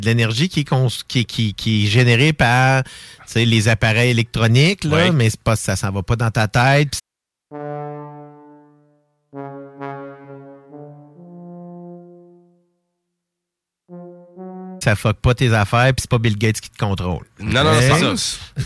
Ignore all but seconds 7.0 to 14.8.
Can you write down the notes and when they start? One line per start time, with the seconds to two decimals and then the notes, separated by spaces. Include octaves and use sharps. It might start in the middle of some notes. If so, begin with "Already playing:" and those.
7.51 D3
9.34 C#3
9.79 C#3
10.25 C#3
10.71 D3
11.17 F3
13.90 F3
14.37 F#3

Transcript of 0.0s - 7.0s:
de l'énergie qui, qui, qui, qui est générée par les appareils électroniques, là, Ouais. mais c'est pas, ça s'en va pas dans ta tête, puis